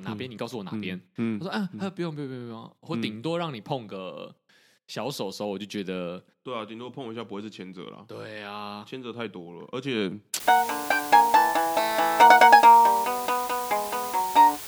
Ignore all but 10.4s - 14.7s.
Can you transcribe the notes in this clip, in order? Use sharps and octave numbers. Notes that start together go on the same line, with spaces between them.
A#3 F#5
D3
D3 G5
A#3 G#5
E3 A5
E3
A3
E3
A#3 F#5
F#5
A#3 F#5
G#5
A#3
G3
B3
B3
B3
G#3
B3
F#3
D3 A#5